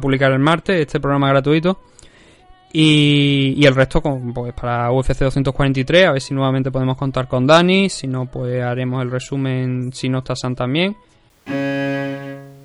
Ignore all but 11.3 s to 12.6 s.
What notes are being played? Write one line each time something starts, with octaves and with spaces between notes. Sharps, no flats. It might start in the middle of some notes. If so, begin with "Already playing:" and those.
C#3 C#4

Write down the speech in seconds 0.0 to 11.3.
publicar el martes, este programa gratuito. Y, el resto pues, para UFC 243, a ver si nuevamente podemos contar con Dani, si no, pues haremos el resumen, si no está San también.